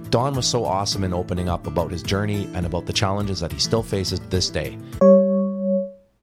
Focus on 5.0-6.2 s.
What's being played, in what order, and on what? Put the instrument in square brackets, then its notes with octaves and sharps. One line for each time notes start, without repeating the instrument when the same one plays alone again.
[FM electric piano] G3 C#5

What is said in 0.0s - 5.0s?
Don was so awesome in opening up about his journey and about the challenges that he still faces this day.